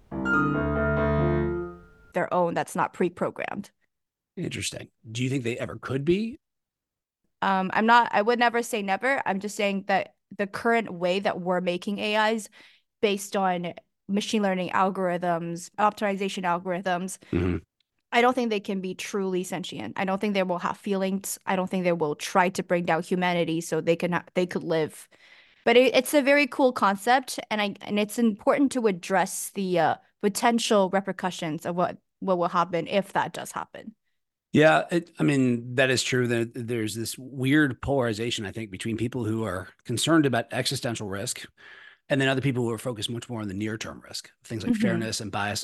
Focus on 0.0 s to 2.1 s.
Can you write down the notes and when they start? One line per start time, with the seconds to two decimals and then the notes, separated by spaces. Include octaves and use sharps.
0.11 C2
0.25 F6
0.33 D3 D#6
0.54 D2
0.75 D2
0.97 D2
1.18 F3